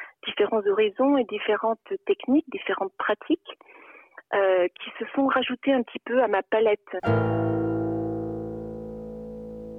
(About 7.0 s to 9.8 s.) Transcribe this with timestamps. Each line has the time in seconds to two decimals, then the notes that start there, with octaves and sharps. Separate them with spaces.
7.03 A1 A2 A#4 F5 G5